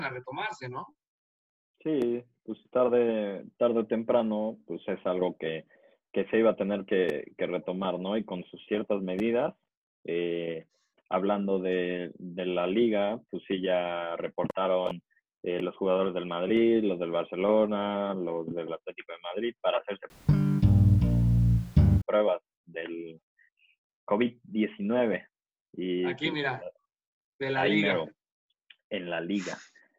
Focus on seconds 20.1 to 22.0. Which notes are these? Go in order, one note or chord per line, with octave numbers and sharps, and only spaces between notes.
D3 F#3 G3
A#1 G2
A#1
D2 G2 A#2 F#3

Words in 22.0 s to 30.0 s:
pruebas del COVID-19. Y, Aquí, pues, mira, de la liga. en la liga.